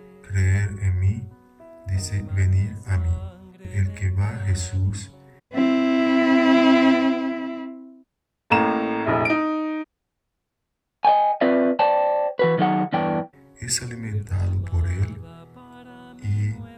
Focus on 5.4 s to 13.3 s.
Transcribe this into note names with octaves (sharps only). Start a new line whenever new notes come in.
C4 E4
A1 A2 A#3 A#5 E7
F1 A#1 E4
D#4 D7
D#5 E5 G5 G#5
C4 F4 B4 D5 E5
C5 D5 G5 A5
E3 F#4 B4
D#3 F#3 D#4 G#4 F#5
E2 G2 E3 D4 G5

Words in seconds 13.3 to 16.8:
es alimentado por Él y